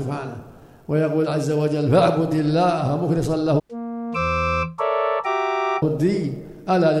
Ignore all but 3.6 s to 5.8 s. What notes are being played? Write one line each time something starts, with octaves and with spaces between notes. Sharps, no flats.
A#3
E2 C5 D6 E6
A4 A#4 C#5 D5 E5
F#4 G4 E5 A#5 D6